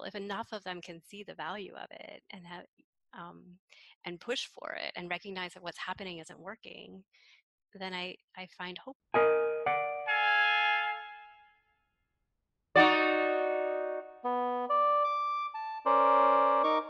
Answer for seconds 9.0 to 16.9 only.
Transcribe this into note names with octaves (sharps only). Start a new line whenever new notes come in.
A#4 D#5 G#5
D5 F#5
A4 F5 G#5
D#4 F#4 D5
B3
D5
D6
A5
C#4 A#4 C5 D5
D#4 A#4 C#6 D6